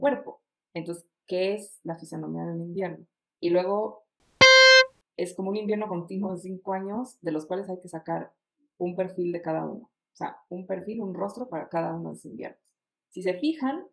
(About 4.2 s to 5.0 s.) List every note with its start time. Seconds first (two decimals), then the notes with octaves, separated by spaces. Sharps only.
4.42 C5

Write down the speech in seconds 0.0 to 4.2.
cuerpo. Entonces, ¿qué es la fisonomía de un invierno? Y luego